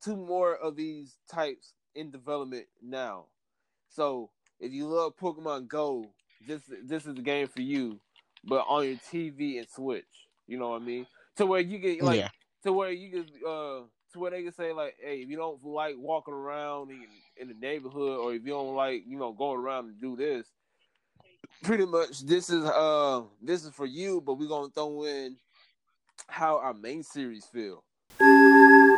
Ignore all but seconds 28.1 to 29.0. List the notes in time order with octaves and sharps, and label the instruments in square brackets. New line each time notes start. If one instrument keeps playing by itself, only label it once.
[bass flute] C#4 [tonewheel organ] G4 [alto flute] A5 [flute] G#6